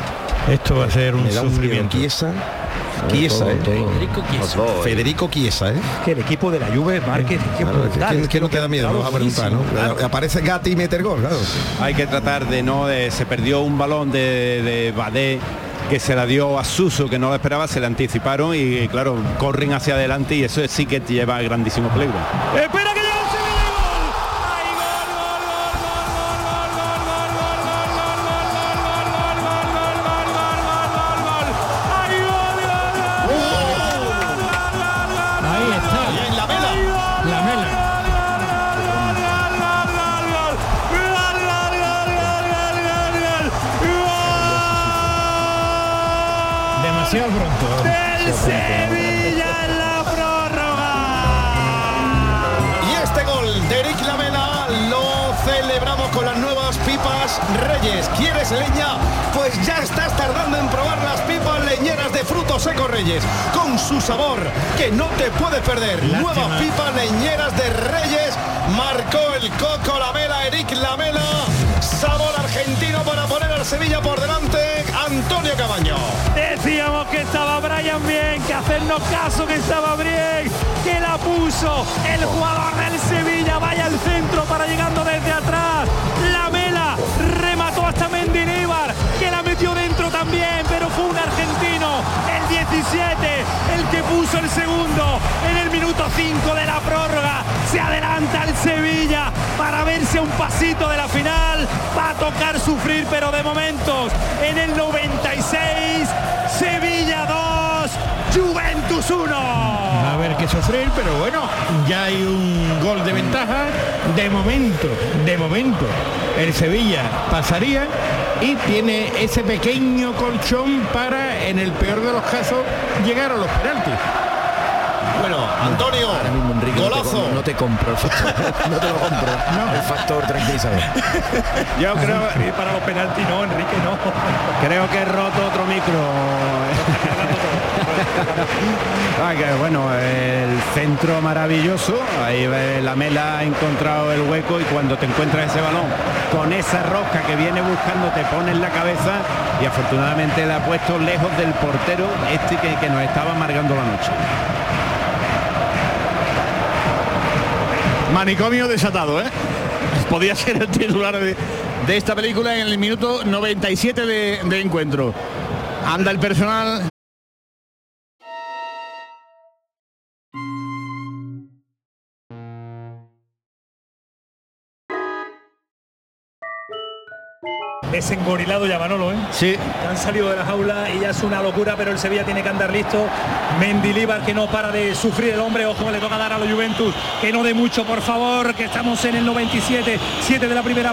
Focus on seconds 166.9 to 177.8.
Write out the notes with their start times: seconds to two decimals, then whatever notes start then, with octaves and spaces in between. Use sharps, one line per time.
168.23 E5 A#5
170.34 B2 C#4 C6
172.30 A#2
174.90 D#4 F#4 G#4 A#4 E5 B5
176.42 E5 D6 A#6 B6
176.69 G#4 A4 E5 E6 F#7
177.07 E5 F#6
177.43 F4 D#5 A5 C7 F#7
177.59 G#4 D5 G#5 C#6 E6 D#7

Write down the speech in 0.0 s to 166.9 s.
Esto va a ser un sufrimiento. Chiesa. Chiesa, eh. Federico Chiesa. Federico Chiesa, ¿eh? Que el equipo de la Juve marque. qué Claro, brutal, ¿quién, es quién no te da miedo? claro, Nos va a preguntar, ¿no? claro. Aparece Gatti y mete el gol, claro. Hay que tratar de no, de- se perdió un balón de, de Badé que se la dio a Suso que no lo esperaba, se le anticiparon y claro, corren hacia adelante y eso sí que lleva a grandísimo peligro. Espera que ¡El Sevilla en la prórroga! Y este gol de Eric Lamela lo celebramos con las nuevas pipas Reyes. ¿Quieres leña? Pues ya estás tardando en probar las pipas leñeras de frutos secos Reyes. Con su sabor que no te puedes perder. Nuevas pipas leñeras de Reyes. Marcó el Coco Lamela, Eric Lamela. Sabor argentino para poner Sevilla por delante. Antonio Cabaño. Decíamos que estaba Brian bien, que hacernos caso que estaba bien, que la puso el jugador del Sevilla, vaya al centro para llegando desde atrás. La Mela remató hasta Mendilibar, que la metió dentro también, pero fue un argentino, el 17, el que puso el segundo en el minuto 5 de la prórroga. Se adelanta el Sevilla para verse un pasito de la final. Va a tocar sufrir, pero de momentos en el 96, Sevilla 2, Juventus 1. Va a haber que sufrir, pero bueno, ya hay un gol de ventaja. De momento, de momento, el Sevilla pasaría y tiene ese pequeño colchón para, en el peor de los casos, llegar a los penaltis. Bueno, Antonio, golazo. No te compro el factor. No te lo compro. El factor tranquilizador. Yo creo, Y para los penaltis no, Enrique no. creo que he roto otro micro. Ah, bueno, el centro maravilloso, ahí la mela ha encontrado el hueco y cuando te encuentras ese balón con esa rosca que viene buscando te pone en la cabeza y afortunadamente la ha puesto lejos del portero este que, que nos estaba amargando la noche. Manicomio desatado, ¿eh? Podía ser el titular de, de esta película en el minuto 97 de, de encuentro. Anda el personal.